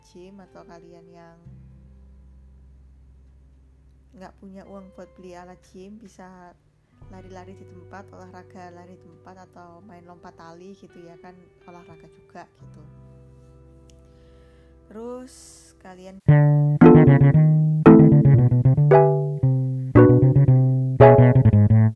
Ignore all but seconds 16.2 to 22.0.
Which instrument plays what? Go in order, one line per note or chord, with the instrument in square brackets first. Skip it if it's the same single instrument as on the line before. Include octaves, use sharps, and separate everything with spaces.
[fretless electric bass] D3
[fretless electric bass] E3 [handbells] B3 D4 F4 A4
[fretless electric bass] D#3
C#3
C#3
D#3
[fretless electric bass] E3 [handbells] A3 C4 E4 A4
[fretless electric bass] D#3
D3
C#3
A#2
B2
B2
C3
D3
[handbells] G4 B4 E5 G#5
[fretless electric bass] C3
[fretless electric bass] A#2 [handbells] D4 F#4 B4
[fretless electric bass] B2
C3
C#3
C3
[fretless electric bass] B2 [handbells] G#4 C#5 E5 G#5
[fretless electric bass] B2
C3
A2
G#2
A2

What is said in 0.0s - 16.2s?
gym atau kalian yang nggak punya uang buat beli alat gym bisa lari-lari di tempat, olahraga lari tempat atau main lompat tali gitu ya kan olahraga juga gitu. Terus kalian